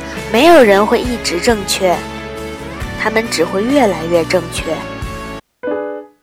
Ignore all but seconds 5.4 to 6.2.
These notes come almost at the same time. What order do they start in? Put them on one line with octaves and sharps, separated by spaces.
B4 D4 G#4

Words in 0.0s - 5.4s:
没有人会一直正确。他们只会越来越正确，